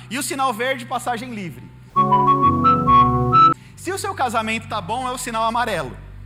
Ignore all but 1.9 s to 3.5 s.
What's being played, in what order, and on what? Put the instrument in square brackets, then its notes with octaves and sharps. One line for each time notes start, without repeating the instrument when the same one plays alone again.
[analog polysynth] C#3 G#3 C#4 F#4 [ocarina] C#6
[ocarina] B5
C#6
[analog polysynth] F#2 C#3 E3 B3 [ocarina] C#6
[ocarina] E6
[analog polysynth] C#2 B2 B3 F#4 [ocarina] C#6
[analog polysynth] C#3 E3 [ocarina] E6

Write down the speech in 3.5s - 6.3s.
Se o seu casamento tá bom, é o sinal amarelo.